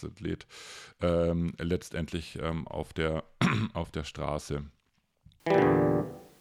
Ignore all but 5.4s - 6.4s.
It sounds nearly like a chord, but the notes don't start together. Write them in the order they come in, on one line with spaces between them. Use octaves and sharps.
E3 G3 A#2 D3 E2